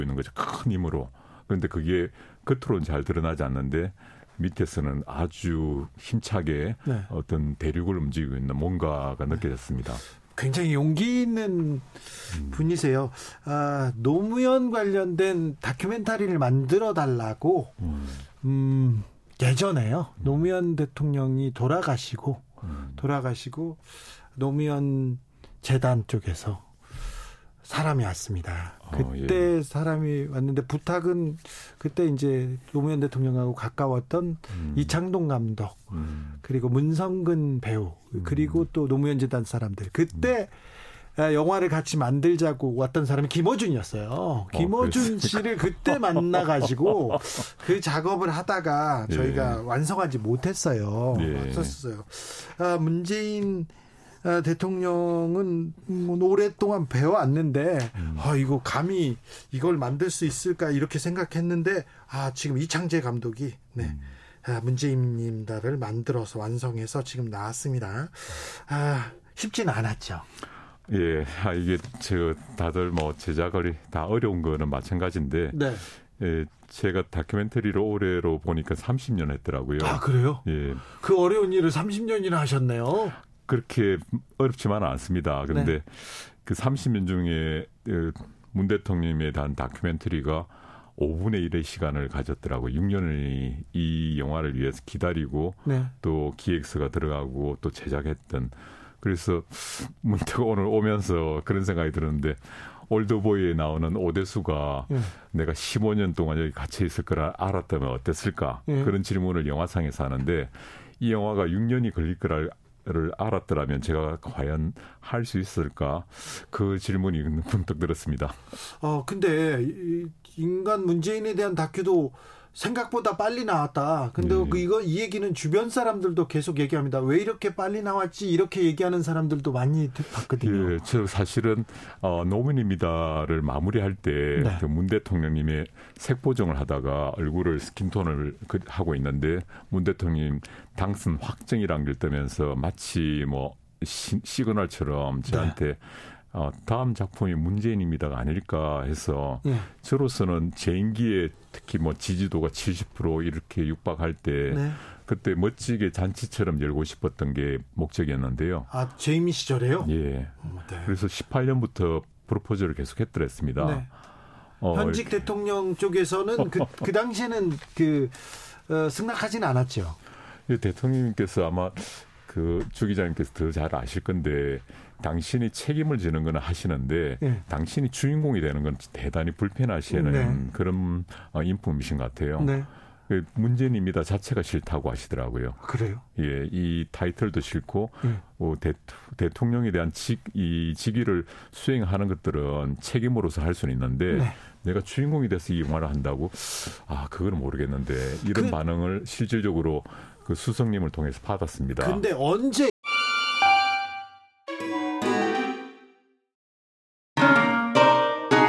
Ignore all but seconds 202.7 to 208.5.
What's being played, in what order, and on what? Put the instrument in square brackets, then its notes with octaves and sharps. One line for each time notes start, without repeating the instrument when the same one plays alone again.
[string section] D6 F6 F#6
[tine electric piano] G5
[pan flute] E4 [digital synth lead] C#5
[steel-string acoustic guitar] B4
[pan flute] D#4 [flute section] F#5 B5
[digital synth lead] G#3 [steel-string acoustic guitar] B3 G4 [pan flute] E4 [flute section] F#4 A4
[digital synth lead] G5
[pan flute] C4 [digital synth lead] G5
[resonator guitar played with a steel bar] D#3 G#3 C#4
A#3
D#4 A#4 C5 D5
D#4 F#4 G#4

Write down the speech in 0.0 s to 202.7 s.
있는 거죠. 큰 힘으로. 그런데 그게 겉으로는 잘 드러나지 않는데 밑에서는 아주 힘차게 네. 어떤 대륙을 움직이고 있는 뭔가가 느껴졌습니다. 굉장히 용기 있는 음. 분이세요. 아, 노무현 관련된 다큐멘터리를 만들어 달라고, 음, 음 예전에요. 음. 노무현 대통령이 돌아가시고, 음. 돌아가시고, 노무현 재단 쪽에서 사람이 왔습니다. 어, 그때 예. 사람이 왔는데 부탁은 그때 이제 노무현 대통령하고 가까웠던 음. 이창동 감독 음. 그리고 문성근 배우 음. 그리고 또 노무현 재단 사람들 그때 음. 영화를 같이 만들자고 왔던 사람이 김어준이었어요. 어, 김어준 씨를 그때 만나가지고 그 작업을 하다가 저희가 예. 완성하지 못했어요. 예. 없었어요. 아, 문재인 아, 대통령은 뭐 오랫동안 배워왔는데 음. 아 이거 감히 이걸 만들 수 있을까 이렇게 생각했는데 아 지금 이창재 감독이 네. 음. 아, 문재인님다를 만들어서 완성해서 지금 나왔습니다. 아 쉽지는 않았죠. 예, 아, 이게 저 다들 뭐 제작을 다 어려운 거는 마찬가지인데. 네. 예, 제가 다큐멘터리로 올해로 보니까 30년 했더라고요. 아, 그래요? 예. 그 어려운 일을 30년이나 하셨네요. 그렇게 어렵지만은 않습니다. 그런데 네. 그 30년 중에 그문 대통령에 대한 다큐멘터리가 5분의 1의 시간을 가졌더라고요. 6년을 이 영화를 위해서 기다리고 네. 또 기획서가 들어가고 또 제작했던 그래서 문득 오늘 오면서 그런 생각이 들었는데 올드보이에 나오는 오대수가 예. 내가 15년 동안 여기 갇혀 있을 거라 알았다면 어땠을까? 예. 그런 질문을 영화상에서 하는데 이 영화가 6년이 걸릴 거라 를 알았더라면 제가 과연 할수 있을까 그 질문이 문득 들었습니다. 어 근데 인간 문재인에 대한 다큐도 생각보다 빨리 나왔다. 근데 네. 그 이거 이 얘기는 주변 사람들도 계속 얘기합니다. 왜 이렇게 빨리 나왔지? 이렇게 얘기하는 사람들도 많이 봤거든요. 예, 저 사실은 어 노무현입니다를 마무리할 때문 네. 그 대통령님의 색보정을 하다가 얼굴을 스킨톤을 그 하고 있는데 문 대통령 당선 확정이란 걸 뜨면서 마치 뭐 시, 시그널처럼 저한테 네. 어, 다음 작품이 문재인입니다가 아닐까 해서 예. 저로서는 제 임기에 특히 뭐 지지도가 70% 이렇게 육박할 때 네. 그때 멋지게 잔치처럼 열고 싶었던 게 목적이었는데요. 아 제이미 시절에요? 예. 어, 네. 그래서 18년부터 프로포즈를 계속 했더랬습니다. 네. 어, 현직 이렇게. 대통령 쪽에서는 그, 그 당시에는 그 어, 승낙하지는 않았죠. 대통령님께서 아마 그주 기자님께서 더잘 아실 건데 당신이 책임을 지는 거는 하시는데 네. 당신이 주인공이 되는 건 대단히 불편하시는 네. 그런 어, 인품이신 것 같아요. 네. 그 문재인입니다 자체가 싫다고 하시더라고요. 그래요? 예, 이 타이틀도 싫고 네. 어, 대, 대통령에 대한 직, 이 직위를 수행하는 것들은 책임으로서 할 수는 있는데 네. 내가 주인공이 돼서 이 영화를 한다고 아 그거는 모르겠는데 이런 그, 반응을 실질적으로 그 수석님을 통해서 받았습니다. 근데 언제